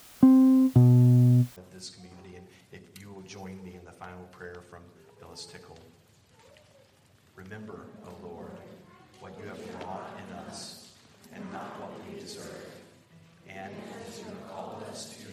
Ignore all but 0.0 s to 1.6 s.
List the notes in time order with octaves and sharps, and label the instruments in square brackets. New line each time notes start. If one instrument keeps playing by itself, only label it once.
[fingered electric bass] C4
B2